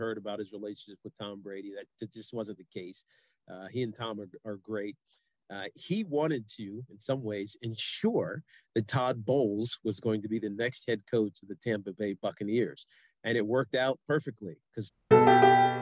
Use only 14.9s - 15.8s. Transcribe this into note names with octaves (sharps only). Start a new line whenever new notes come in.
B2 A4
G4
G4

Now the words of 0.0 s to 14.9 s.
heard about his relationship with Tom Brady, that, that just wasn't the case. Uh, he and Tom are, are great. Uh, he wanted to, in some ways, ensure that Todd Bowles was going to be the next head coach of the Tampa Bay Buccaneers. And it worked out perfectly because